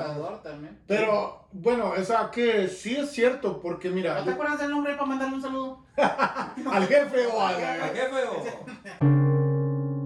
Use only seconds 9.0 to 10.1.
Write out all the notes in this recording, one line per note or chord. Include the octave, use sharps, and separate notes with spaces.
C#3 C4 D4 A#4 C7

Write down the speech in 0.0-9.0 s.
explotador también. Pero, bueno, o sea, que sí es cierto, porque mira, ¿No te yo- acuerdas del nombre para mandarle un saludo? al jefe o ¿Al al... jefe o...?